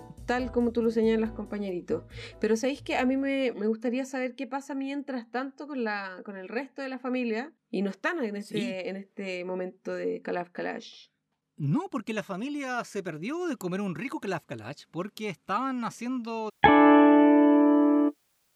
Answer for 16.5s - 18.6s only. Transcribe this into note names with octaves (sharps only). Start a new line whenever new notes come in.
D4 E4 A4 G#5